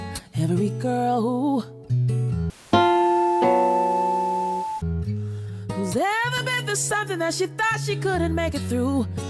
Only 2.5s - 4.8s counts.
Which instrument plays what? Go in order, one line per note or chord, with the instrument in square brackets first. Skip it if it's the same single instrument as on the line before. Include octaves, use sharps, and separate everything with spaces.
[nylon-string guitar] F4 [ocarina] A5
[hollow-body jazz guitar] F#3 B3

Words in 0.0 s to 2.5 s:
every girl who